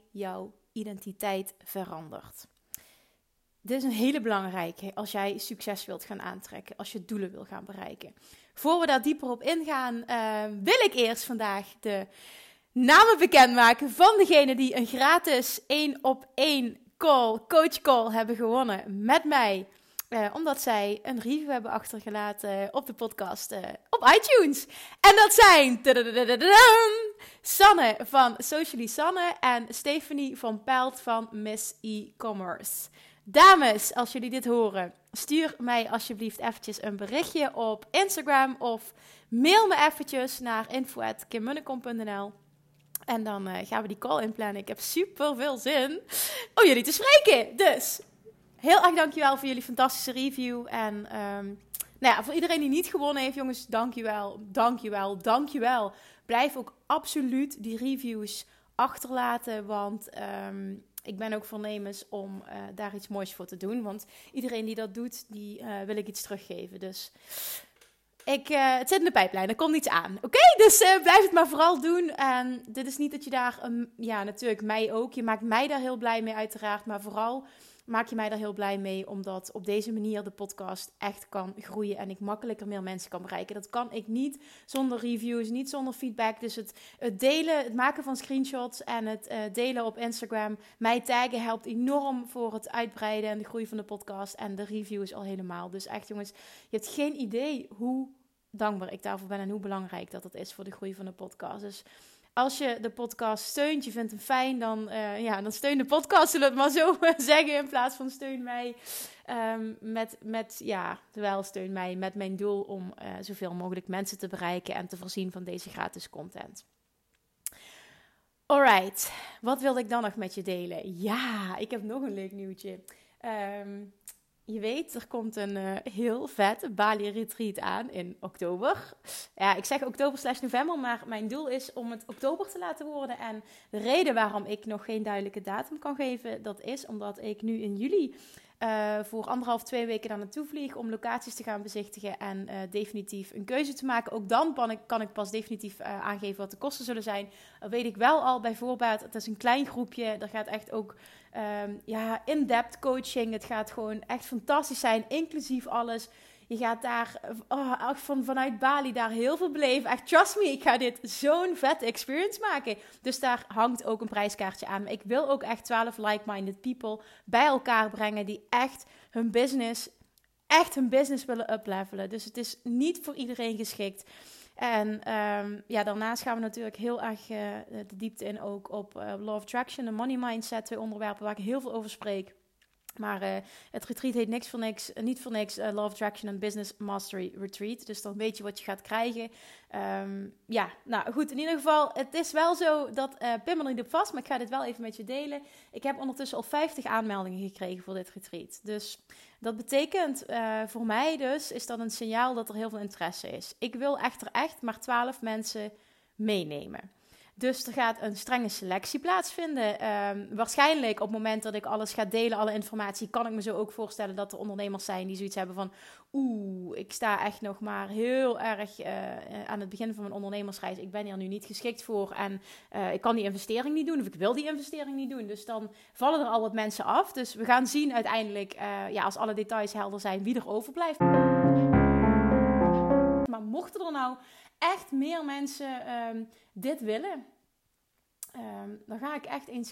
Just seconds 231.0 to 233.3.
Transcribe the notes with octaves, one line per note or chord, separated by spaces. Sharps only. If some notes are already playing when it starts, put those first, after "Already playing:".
Already playing: C#3 F3 C4
C4
C#3
C#2
A3
C4
F3
C#4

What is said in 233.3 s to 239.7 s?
Maar mochten er nou echt meer mensen um, dit willen um, dan ga ik echt eens